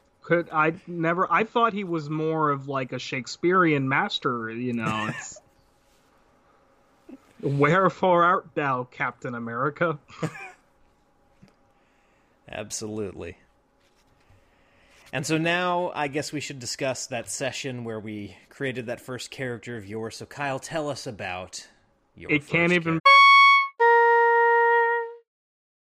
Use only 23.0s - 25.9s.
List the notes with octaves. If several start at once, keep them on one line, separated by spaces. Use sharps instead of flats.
C#6
A#4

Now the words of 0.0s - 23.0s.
could I never I thought he was more of like a Shakespearean master, you know. Wherefore art thou, Captain America? Absolutely. And so now I guess we should discuss that session where we created that first character of yours. So Kyle, tell us about your It can't even character.